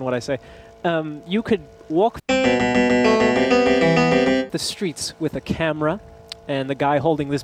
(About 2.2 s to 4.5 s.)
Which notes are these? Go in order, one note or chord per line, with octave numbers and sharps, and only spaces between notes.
C4
B2
B2
B2
B2
A3
B2
C3
B3
C3
E3
B3
C3
C3